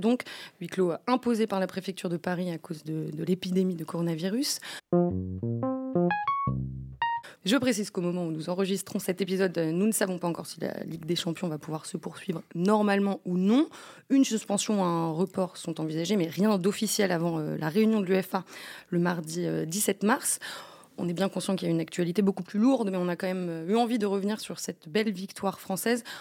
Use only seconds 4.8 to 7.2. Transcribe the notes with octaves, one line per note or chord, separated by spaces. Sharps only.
F3
F#2
A#2
C4
F3
G#5
C#6
C2
A#5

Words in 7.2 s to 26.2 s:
Je précise qu'au moment où nous enregistrons cet épisode, nous ne savons pas encore si la Ligue des Champions va pouvoir se poursuivre normalement ou non. Une suspension ou un report sont envisagés, mais rien d'officiel avant euh, la réunion de l'UFA le mardi 17 euh, mars. On est bien conscient qu'il y a une actualité beaucoup plus lourde, mais on a quand même euh, eu envie de revenir sur cette belle victoire française.